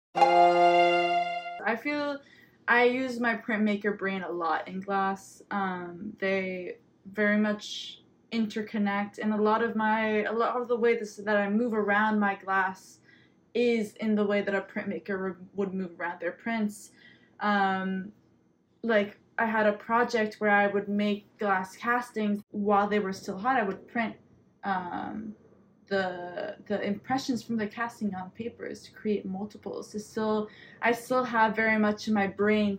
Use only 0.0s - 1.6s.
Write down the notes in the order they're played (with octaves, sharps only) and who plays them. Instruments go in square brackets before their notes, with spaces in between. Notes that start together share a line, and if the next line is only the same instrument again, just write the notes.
[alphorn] F3 [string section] F5 [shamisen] G5 G#5